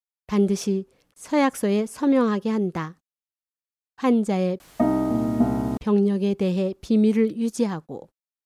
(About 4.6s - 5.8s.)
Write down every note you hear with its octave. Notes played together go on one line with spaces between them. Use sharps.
C2 D#4
A#2
C2